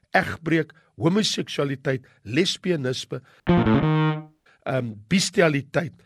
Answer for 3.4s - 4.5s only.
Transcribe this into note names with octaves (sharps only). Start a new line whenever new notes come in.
F3
A#2
A2
C#3
D#3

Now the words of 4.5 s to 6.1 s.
ehm um, bestialiteit